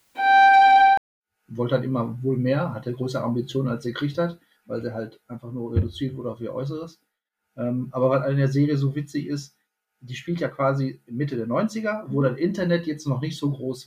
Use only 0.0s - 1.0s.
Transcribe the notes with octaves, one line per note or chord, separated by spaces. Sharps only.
G5